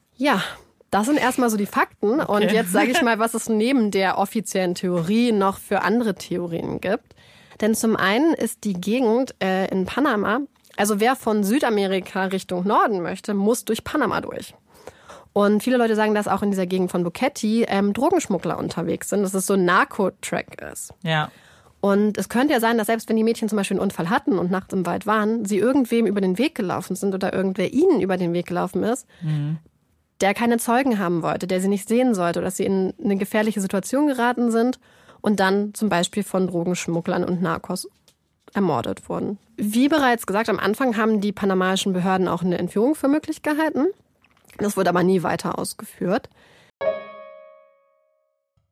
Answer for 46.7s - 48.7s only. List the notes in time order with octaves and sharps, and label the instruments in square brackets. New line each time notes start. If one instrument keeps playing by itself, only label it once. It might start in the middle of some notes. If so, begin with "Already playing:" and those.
[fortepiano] C#5 D#5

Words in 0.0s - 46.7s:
Ja, das sind erstmal so die Fakten. Und jetzt sage ich mal, was es neben der offiziellen Theorie noch für andere Theorien gibt. Denn zum einen ist die Gegend äh, in Panama, also wer von Südamerika Richtung Norden möchte, muss durch Panama durch. Und viele Leute sagen, dass auch in dieser Gegend von Buketi ähm, Drogenschmuggler unterwegs sind, dass es so ein Narco-Track ist. Ja. Und es könnte ja sein, dass selbst wenn die Mädchen zum Beispiel einen Unfall hatten und nachts im Wald waren, sie irgendwem über den Weg gelaufen sind oder irgendwer ihnen über den Weg gelaufen ist, der keine Zeugen haben wollte, der sie nicht sehen sollte oder dass sie in eine gefährliche Situation geraten sind und dann zum Beispiel von Drogenschmugglern und Narcos ermordet wurden. Wie bereits gesagt, am Anfang haben die panamaischen Behörden auch eine Entführung für möglich gehalten. Das wurde aber nie weiter ausgeführt.